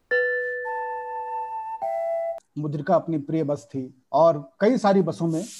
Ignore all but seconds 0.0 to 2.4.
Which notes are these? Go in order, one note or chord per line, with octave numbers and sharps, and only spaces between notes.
B4 A6
A5
E5 G5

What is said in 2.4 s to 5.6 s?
मुद्रिका अपनी प्रिय बस थी और कई सारी बसों में